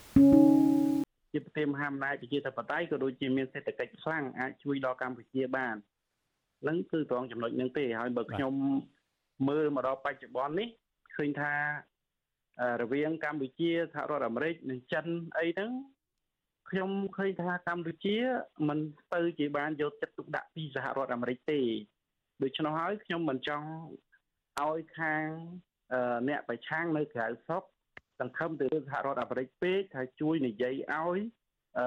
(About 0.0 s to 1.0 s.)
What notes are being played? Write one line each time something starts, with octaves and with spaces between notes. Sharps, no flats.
C#4
D#4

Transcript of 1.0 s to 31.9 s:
ជាប្រទេសមហាអំណាចប្រជាធិបតេយ្យក៏ដូចជាមានសេដ្ឋកិច្ចខ្លាំងអាចជួយដល់កម្ពុជាបានហ្នឹងគឺត្រង់ចំណុចហ្នឹងទេហើយបើខ្ញុំមើលមកដល់បច្ចុប្បន្ននេះឃើញថារវាងកម្ពុជាសហរដ្ឋអាមេរិកនិងចិនអីហ្នឹងខ្ញុំឃើញថាកម្ពុជាមិនទៅជាបានយកចិត្តទុកដាក់ពីសហរដ្ឋអាមេរិកទេដូច្នោះហើយខ្ញុំមិនចង់ឲ្យខាងអ្នកប្រឆាំងនៅក្រៅស្រុកសង្ឃឹមទៅលើសហរដ្ឋអាមេរិកពេកថាជួយនិយាយឲ្យ